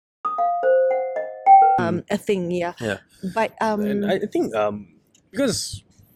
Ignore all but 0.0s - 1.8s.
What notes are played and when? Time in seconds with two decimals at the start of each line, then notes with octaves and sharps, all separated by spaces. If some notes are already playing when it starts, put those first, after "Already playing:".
0.25 D#6
0.38 F5
0.63 C5
0.91 F#5
1.16 D#5
1.46 G5
1.62 B4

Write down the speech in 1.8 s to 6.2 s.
um a thing. Yeah, yeah. but um and I think um because